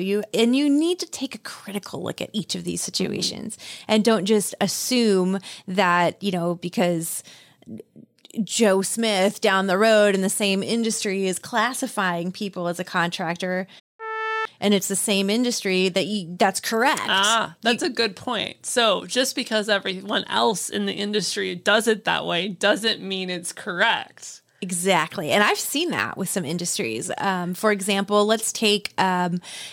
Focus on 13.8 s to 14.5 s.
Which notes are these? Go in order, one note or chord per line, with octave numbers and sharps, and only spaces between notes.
A4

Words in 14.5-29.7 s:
and it's the same industry that you, that's correct. Ah, that's you, a good point. So just because everyone else in the industry does it that way doesn't mean it's correct. Exactly. And I've seen that with some industries. Um, for example, let's take um,